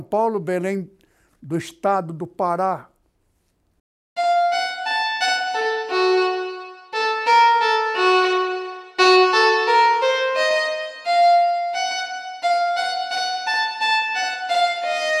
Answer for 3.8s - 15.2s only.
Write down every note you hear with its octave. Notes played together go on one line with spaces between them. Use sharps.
F5
F#5
A5
F#5
A4
F#4
A4
A#4
A4
F#4
F#4
A4
A#4
C5
D#5
F5
F#5
F5
F#5
F#5
A5
A5
F#5
F5
D#5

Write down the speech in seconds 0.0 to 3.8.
Paulo, Belém do estado do Pará